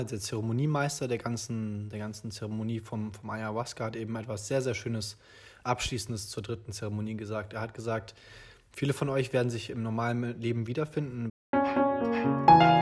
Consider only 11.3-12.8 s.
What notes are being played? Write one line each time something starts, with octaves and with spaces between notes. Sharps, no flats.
C#4
C#4
A#3
C#3
E3 G#5
F5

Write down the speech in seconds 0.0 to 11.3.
der Zeremoniemeister der ganzen, der ganzen Zeremonie vom, vom Ayahuasca hat eben etwas sehr, sehr Schönes, Abschließendes zur dritten Zeremonie gesagt. Er hat gesagt, viele von euch werden sich im normalen Leben wiederfinden,